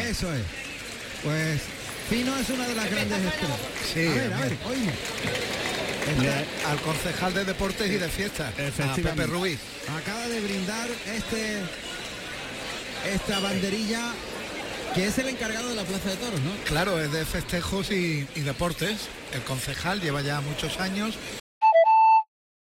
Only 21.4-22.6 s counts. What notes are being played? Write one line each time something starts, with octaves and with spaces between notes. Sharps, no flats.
A5
E5
A5